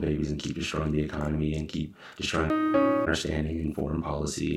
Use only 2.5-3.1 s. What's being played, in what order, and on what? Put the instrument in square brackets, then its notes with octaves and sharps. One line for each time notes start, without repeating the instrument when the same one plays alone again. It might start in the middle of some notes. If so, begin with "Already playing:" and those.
Already playing: [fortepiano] D#4
C#4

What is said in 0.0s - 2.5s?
babies and keep destroying the economy and keep destroying